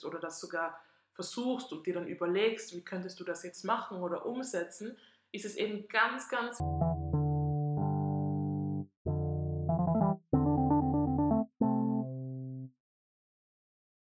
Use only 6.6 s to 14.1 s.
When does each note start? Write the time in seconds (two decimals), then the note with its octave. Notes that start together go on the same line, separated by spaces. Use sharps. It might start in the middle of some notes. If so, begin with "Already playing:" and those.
Already playing: E2 D3
6.81 E3
7.13 D3
7.77 G2 D3
9.06 F2 D3
9.69 E3
9.79 F3
9.87 E3
9.95 A3
10.01 E3 G3
10.33 E2 D3 C4
10.46 D4
10.57 C4
10.70 D4
10.82 C4
10.94 D4
11.07 C4
11.18 D4
11.31 A3 C4
11.61 C3 A3 C4